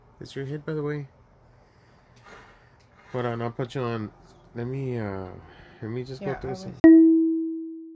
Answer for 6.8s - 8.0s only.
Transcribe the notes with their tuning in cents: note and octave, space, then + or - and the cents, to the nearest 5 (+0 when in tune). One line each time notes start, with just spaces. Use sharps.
E4 -25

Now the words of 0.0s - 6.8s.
It's your head, by the way. Hold on, I'll put you on. Let me, uh, let me just Yeah, go I through was some.